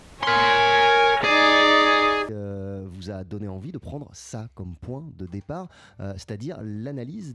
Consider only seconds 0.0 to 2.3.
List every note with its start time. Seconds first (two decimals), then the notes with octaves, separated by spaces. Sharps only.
0.23 A#4 C#5 G#5 C6
1.24 D#4 G#4 D5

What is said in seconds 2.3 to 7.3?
euh, vous a donné envie de prendre ça comme point de départ, euh, c'est-à-dire l'analyse